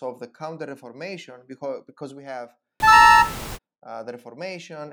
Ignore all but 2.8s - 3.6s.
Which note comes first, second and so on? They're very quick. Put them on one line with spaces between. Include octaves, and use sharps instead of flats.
A5 E6 A#5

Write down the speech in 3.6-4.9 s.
uh, the Reformation